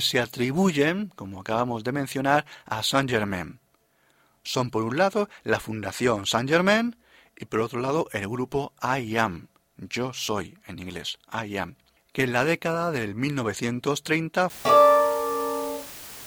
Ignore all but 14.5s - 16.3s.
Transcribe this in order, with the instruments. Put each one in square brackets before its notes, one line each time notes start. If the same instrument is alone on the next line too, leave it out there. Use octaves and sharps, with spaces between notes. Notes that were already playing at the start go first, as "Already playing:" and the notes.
[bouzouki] C#4 A4 A#4 D5